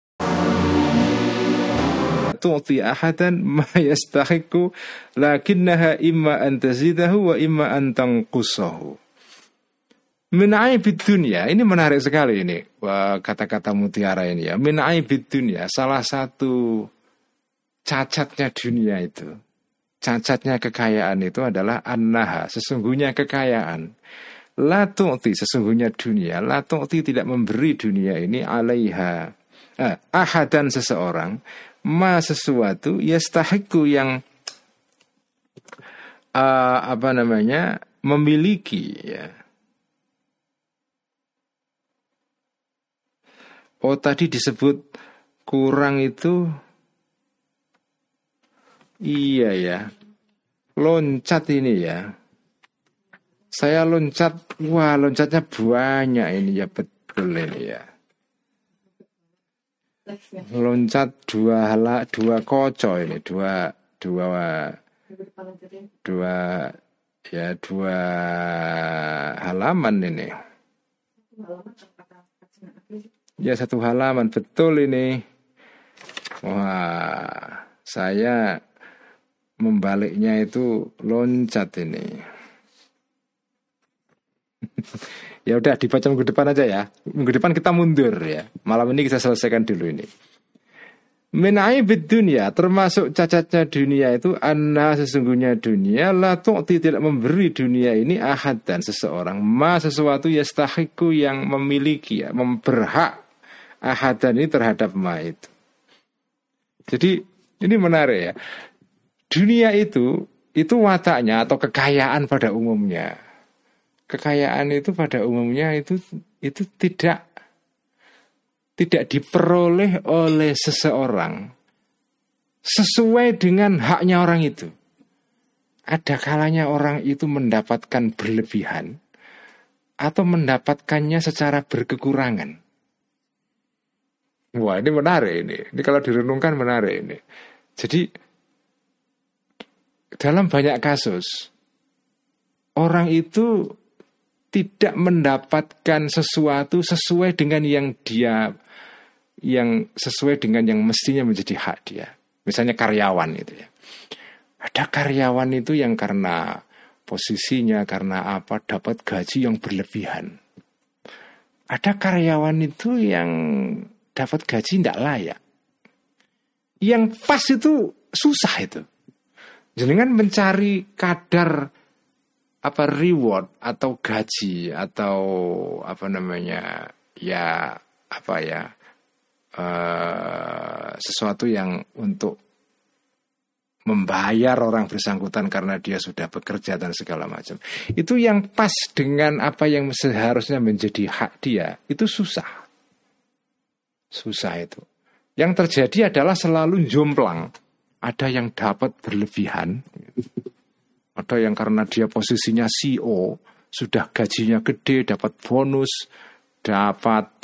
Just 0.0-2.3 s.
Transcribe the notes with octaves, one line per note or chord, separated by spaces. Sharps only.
F2 D3 F#3 A#3 D4
A#2 F#3 B3 D4
D#2 C#3 E3 G3 C4